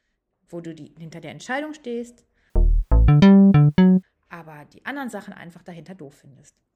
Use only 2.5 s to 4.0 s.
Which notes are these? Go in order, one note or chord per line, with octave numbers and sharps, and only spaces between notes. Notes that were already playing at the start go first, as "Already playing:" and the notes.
D#1
A1
D3
G3
D3
F#3